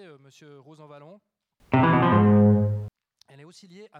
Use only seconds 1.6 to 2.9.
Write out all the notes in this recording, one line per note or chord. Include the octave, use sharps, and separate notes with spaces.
C3
E3
B2
F3
G#2